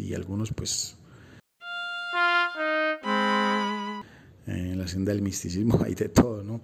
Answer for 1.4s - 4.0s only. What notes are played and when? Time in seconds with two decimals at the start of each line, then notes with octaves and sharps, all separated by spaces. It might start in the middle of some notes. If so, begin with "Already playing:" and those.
1.64 F5
2.14 F4
2.57 D#4
3.04 G#3 C4 B5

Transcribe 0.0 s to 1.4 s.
Y algunos pues